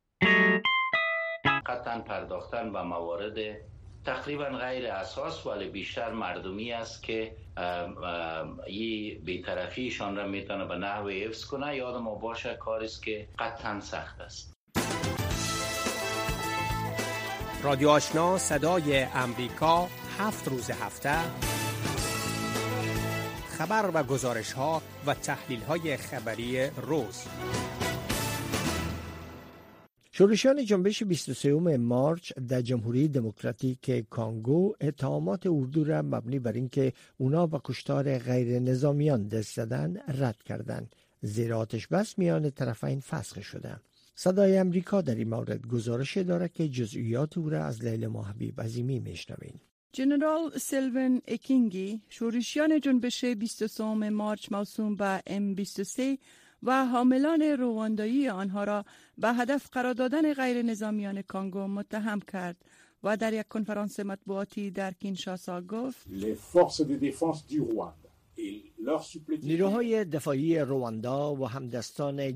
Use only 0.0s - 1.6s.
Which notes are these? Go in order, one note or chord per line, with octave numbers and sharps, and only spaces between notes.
F#3 G3 A3 C#5 D#5
C6
E5 D#6
C#3 E4 G#5 D#6 E6